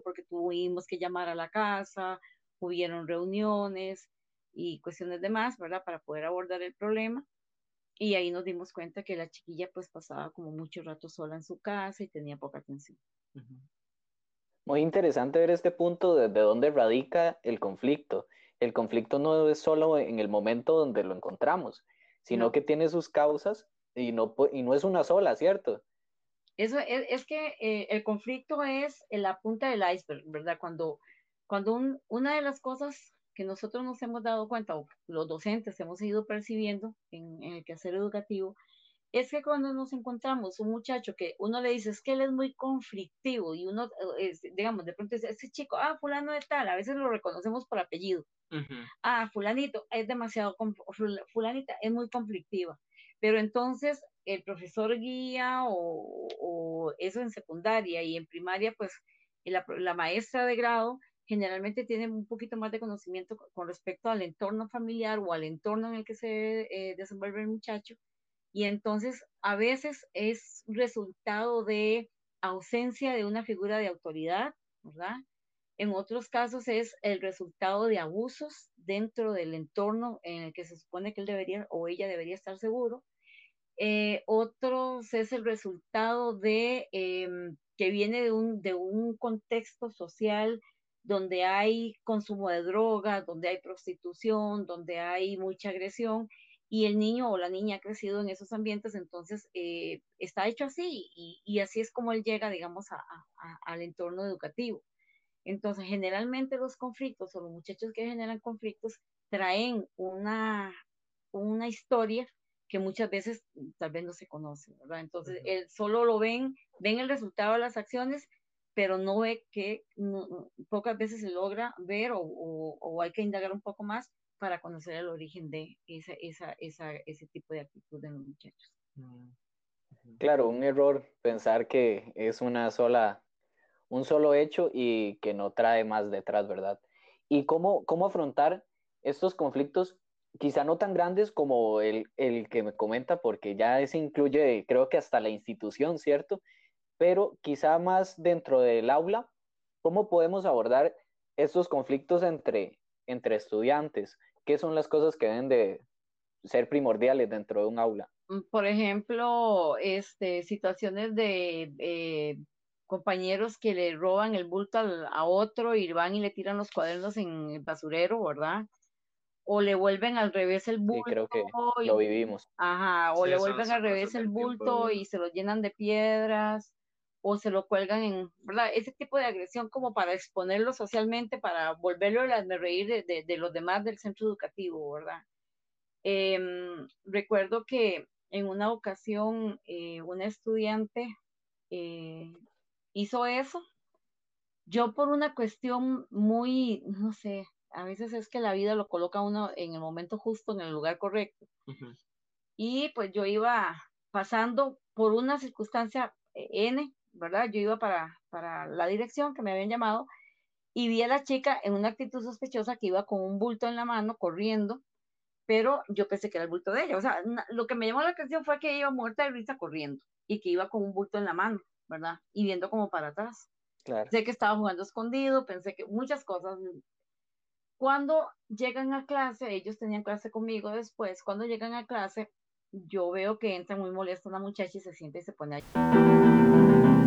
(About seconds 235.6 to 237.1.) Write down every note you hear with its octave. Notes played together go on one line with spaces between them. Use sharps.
E2
E3 A#3 E4 G4
E2
E3 A#3 E4 G4
C3
E3 G#3 C4
C3
E3 G#3 C4